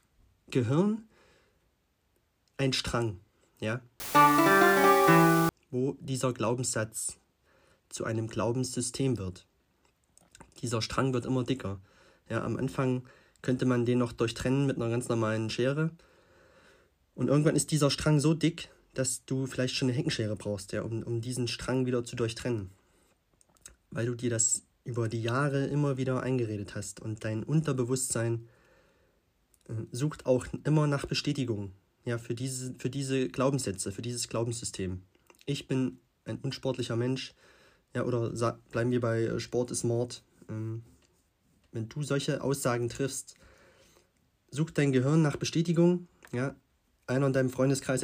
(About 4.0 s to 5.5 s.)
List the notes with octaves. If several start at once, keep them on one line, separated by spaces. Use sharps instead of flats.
D3 D4
E4
G3
F4
C#4
G4
E3